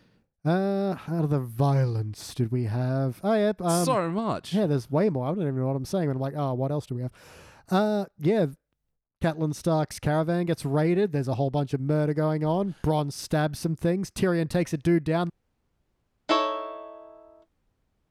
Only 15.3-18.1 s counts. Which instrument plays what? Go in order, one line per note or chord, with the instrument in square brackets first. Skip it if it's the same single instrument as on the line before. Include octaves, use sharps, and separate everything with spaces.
[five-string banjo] D#4 E4 A4 C#5